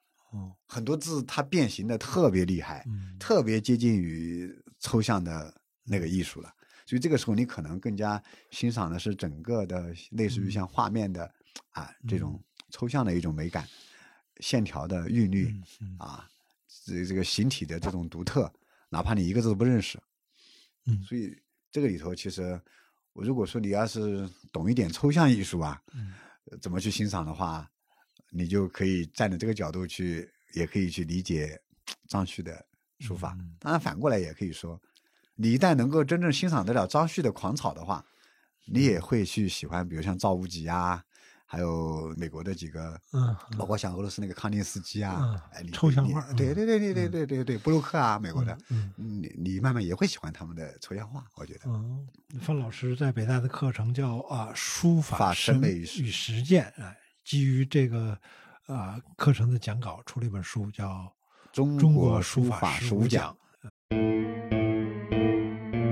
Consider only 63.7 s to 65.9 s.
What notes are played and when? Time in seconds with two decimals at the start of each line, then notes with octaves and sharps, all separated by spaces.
63.91 A2 A3
64.22 A#3
64.52 A2 A3
64.83 G#3
65.12 A2 A#3
65.43 A3
65.73 A#2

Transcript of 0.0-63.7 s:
哦很多字它变形的特别厉害，嗯特别接近于抽象的那个艺术了。所以这个时候，你可能更加欣赏的是整个的类似于像画面的、啊这种抽象的一种美感，线条的韵律、啊，这这个形体的这种独特，哪怕你一个字都不认识。嗯所以这个里头，其实我如果说你要是懂一点抽象艺术啊，怎么去欣赏的话，你就可以站在这个角度去，也可以去理解张旭的书法。嗯当然，反过来也可以说，你一旦能够真正欣赏得了张旭的狂草的话，你也会去喜欢，比如像赵无极啊，还有美国的几个，嗯，包括像俄罗斯那个康定斯基啊，嗯哎，抽象画对对对对对对对对，布鲁克啊，美国的，嗯你你慢慢也会喜欢他们的抽象画，我觉得。嗯，范老师在北大的课程叫啊书法法审审美与实践，哎，基于这个啊课程的讲稿出了一本书叫中《中国国书书法十五讲讲》。